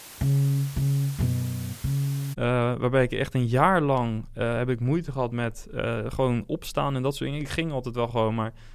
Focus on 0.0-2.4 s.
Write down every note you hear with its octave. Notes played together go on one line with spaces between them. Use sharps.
C#3
C#3
F#2 B2
C#3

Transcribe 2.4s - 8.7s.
Uh, waarbij ik echt een jaar lang uh, heb ik moeite gehad met uh, gewoon opstaan en dat soort dingen. Ik ging altijd wel gewoon, maar